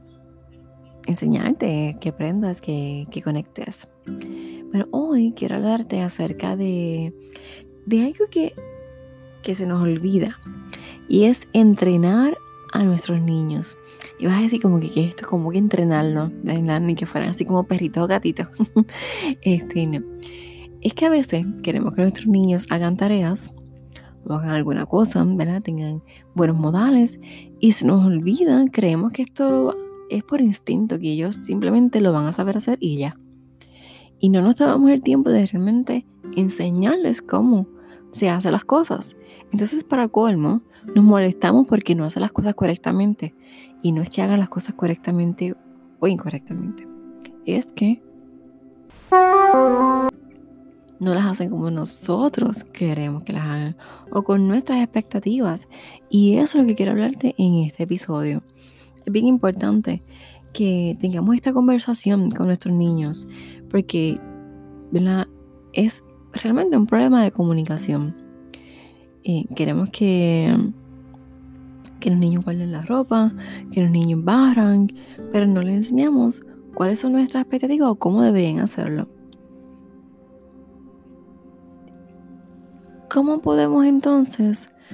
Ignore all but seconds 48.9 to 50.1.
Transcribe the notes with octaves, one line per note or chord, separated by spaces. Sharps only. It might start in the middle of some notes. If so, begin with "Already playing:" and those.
F#4
G4
C4
B3
C4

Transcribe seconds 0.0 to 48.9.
enseñarte, que aprendas, que, que conectes. Pero hoy quiero hablarte acerca de, de algo que, que se nos olvida y es entrenar a nuestros niños. Y vas a decir como que, que esto es como que entrenarlos, ni que fueran así como perritos o gatitos. este, no. Es que a veces queremos que nuestros niños hagan tareas o hagan alguna cosa, ¿verdad? Tengan buenos modales y se nos olvida, creemos que esto es por instinto, que ellos simplemente lo van a saber hacer y ya. Y no nos tomamos el tiempo de realmente enseñarles cómo se hacen las cosas. Entonces, para colmo, nos molestamos porque no hacen las cosas correctamente. Y no es que hagan las cosas correctamente o incorrectamente. Es que